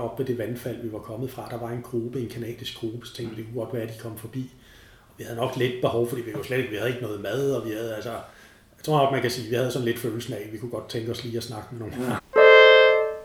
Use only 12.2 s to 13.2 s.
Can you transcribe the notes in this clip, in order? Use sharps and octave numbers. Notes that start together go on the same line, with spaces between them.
A4 C5 D5 D#5